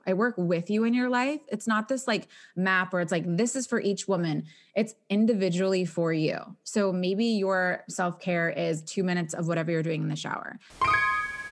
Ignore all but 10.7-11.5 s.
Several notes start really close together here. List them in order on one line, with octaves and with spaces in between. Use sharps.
C6 D7 D#6 C#7 G#6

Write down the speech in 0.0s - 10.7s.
I work with you in your life. It's not this like map where it's like, this is for each woman, it's individually for you. So maybe your self care is two minutes of whatever you're doing in the shower.